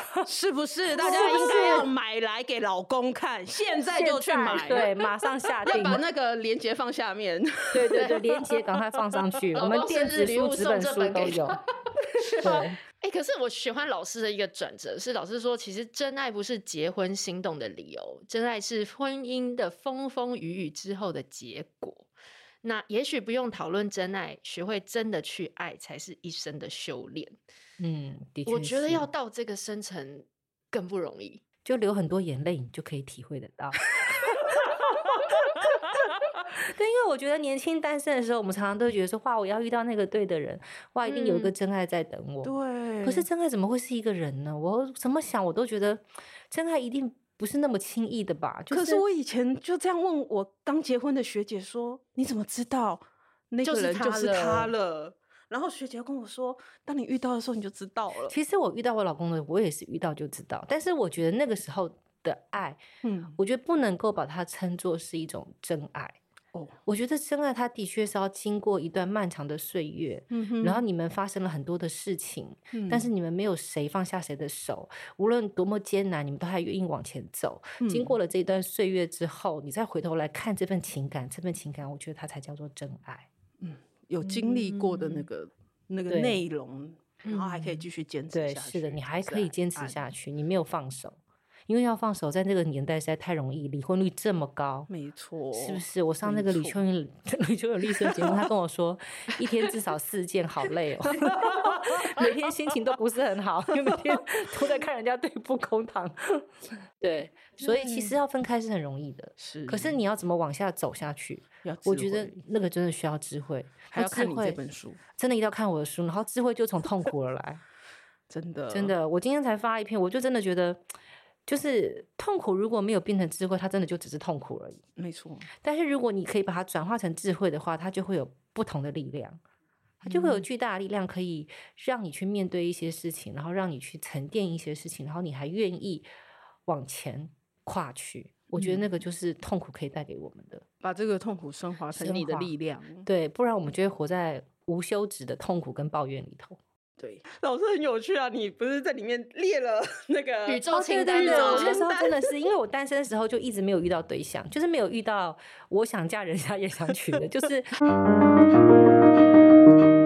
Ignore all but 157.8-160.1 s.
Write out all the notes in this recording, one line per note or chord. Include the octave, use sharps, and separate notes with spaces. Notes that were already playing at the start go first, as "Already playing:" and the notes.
Already playing: D4
G2
G#3
D4
D#4
A#2
A#3
A#3
D#4
D#4
D#4
D#4
D#3
D#4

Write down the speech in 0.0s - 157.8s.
是不是？大家应该要买来给老公看，现在就去买，对，马上下定，把那个链接放下面， 对对对，链接赶快放上去， 我们电子书、纸本书都有。对，哎、欸，可是我喜欢老师的一个转折是，老师说，其实真爱不是结婚心动的理由，真爱是婚姻的风风雨雨之后的结果。”那也许不用讨论真爱，学会真的去爱才是一生的修炼。嗯，的确，我觉得要到这个深层更不容易，就流很多眼泪，你就可以体会得到。对，因为我觉得年轻单身的时候，我们常常都觉得说，哇，我要遇到那个对的人，哇，一定有一个真爱在等我。对，可是真爱怎么会是一个人呢？我怎么想，我都觉得真爱一定。不是那么轻易的吧？就是、可是我以前就这样问我刚结婚的学姐说：“你怎么知道那个人就是他了？”然后学姐跟我说：“当你遇到的时候，你就知道了。”其实我遇到我老公的，我也是遇到就知道。但是我觉得那个时候的爱，嗯，我觉得不能够把它称作是一种真爱。哦，我觉得真爱，它的确是要经过一段漫长的岁月，嗯，然后你们发生了很多的事情，嗯，但是你们没有谁放下谁的手，无论多么艰难，你们都还愿意往前走。嗯，经过了这一段岁月之后，你再回头来看这份情感，这份情感，我觉得它才叫做真爱。嗯，有经历过的那个、嗯、那个内容，然后还可以继续坚持下去。对，是的，你还可以坚持下去，你没有放手。因为要放手，在那个年代实在太容易，离婚率这么高，没错，是不是？我上那个吕秋云吕秋云律师的节目，他跟我说，一天至少四件，好累哦，每天心情都不是很好，因为每天都在看人家对簿公堂。对，所以其实要分开是很容易的，是。可是你要怎么往下走下去？我觉得那个真的需要智慧，还要看你这本书，真的一定要看我的书，然后智慧就从痛苦而来。真的，真的，我今天才发一篇，我就真的觉得，就是痛苦如果没有变成智慧，它真的就只是痛苦而已。没错，但是如果你可以把它转化成智慧的话，它就会有不同的力量，它就会有巨大的力量，可以让你去面对一些事情，然后让你去沉淀一些事情，然后你还愿意往前跨去。我觉得那个就是痛苦可以带给我们的，把这个痛苦升华成你的力量。对，不然我们就会活在无休止的痛苦跟抱怨里头。对，老师很有趣啊！你不是在里面列了 那个宇宙清单？对对对，我那时候真的是因为我单身的时候就一直没有遇到对象，就是没有遇到我想嫁人家也想娶的，就是